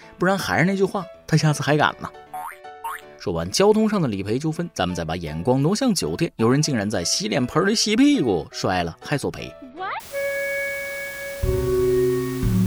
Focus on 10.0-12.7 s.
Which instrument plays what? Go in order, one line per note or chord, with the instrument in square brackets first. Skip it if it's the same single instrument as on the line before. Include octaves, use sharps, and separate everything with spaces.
[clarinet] C#5
[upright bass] C3 [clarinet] F#4
[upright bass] A1 F#2